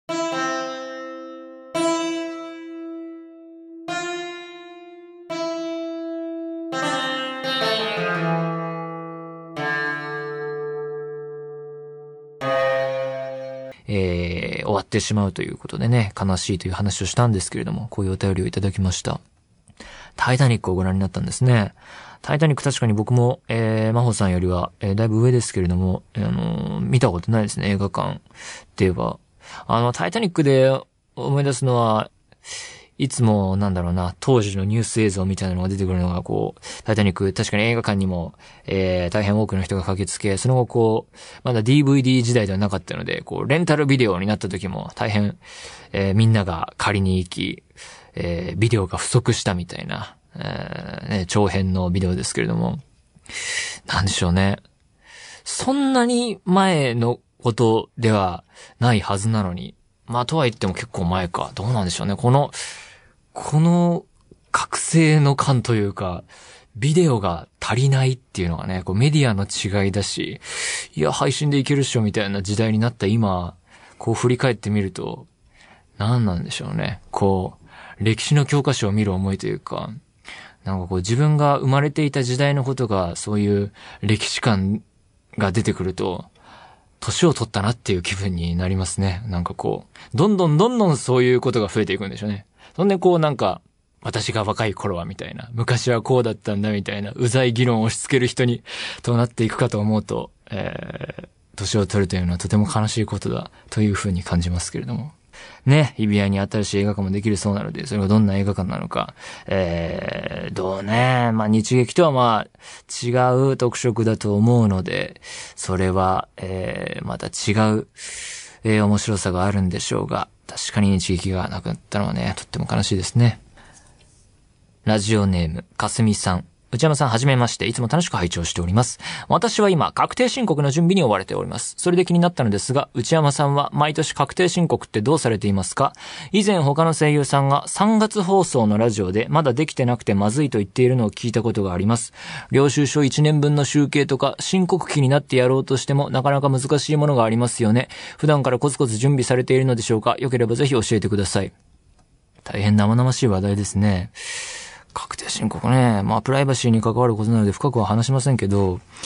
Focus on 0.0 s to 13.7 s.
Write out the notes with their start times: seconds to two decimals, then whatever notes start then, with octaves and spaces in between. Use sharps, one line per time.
0.09 E4
0.32 C4
1.75 E4
3.88 F4
5.30 E4
6.72 C4
6.82 D4
6.92 C4
7.44 C4
7.61 A3
7.79 G#3
7.97 F3
8.15 E3
9.57 D3
12.41 C3